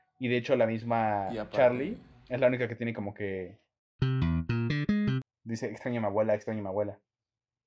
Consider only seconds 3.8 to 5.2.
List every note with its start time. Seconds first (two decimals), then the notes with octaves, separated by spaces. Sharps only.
4.02 C3
4.21 E2
4.49 A#2
4.70 D3
4.89 G#3
5.07 C3